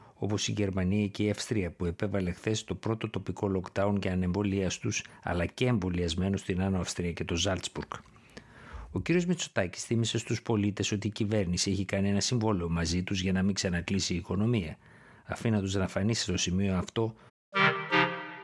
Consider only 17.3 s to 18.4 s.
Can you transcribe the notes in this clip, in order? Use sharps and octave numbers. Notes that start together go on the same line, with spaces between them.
C3 D#3 G3 G4 A#4
C#3 F3 D#4 G4